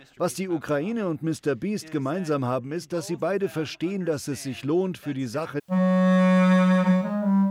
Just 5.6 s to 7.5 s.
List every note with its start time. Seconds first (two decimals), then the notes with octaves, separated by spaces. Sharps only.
5.71 F#3
6.84 F#3
7.03 G#3
7.22 G3